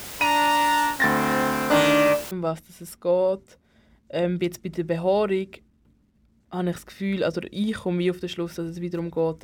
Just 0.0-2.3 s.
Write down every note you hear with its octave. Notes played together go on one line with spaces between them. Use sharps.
D4 A#5 D#7
D2 C4 A6 A#6
D#3 D4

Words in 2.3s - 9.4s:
um was es geht. Ähm, jetzt bei der Behaarung habe ich das Gefühl, also ich komme auf den Schluss, dass es wiederum geht,